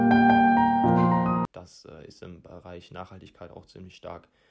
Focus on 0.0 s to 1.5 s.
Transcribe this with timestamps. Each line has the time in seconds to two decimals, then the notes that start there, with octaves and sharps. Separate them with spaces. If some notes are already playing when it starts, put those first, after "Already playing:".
Already playing: A#2 G3 A#3 G5
0.11 G5
0.30 G5
0.57 A#5
0.84 A#2 F3 A#3
0.97 C6
1.11 A#5
1.26 D#6